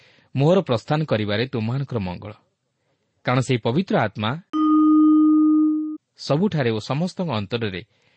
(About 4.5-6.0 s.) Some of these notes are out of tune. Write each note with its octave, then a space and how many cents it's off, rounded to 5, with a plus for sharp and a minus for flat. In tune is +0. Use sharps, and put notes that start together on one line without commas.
D#4 -20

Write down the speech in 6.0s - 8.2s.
ସବୁଠାରେ ଓ ସମସ୍ତଙ୍କ ଅନ୍ତରରେ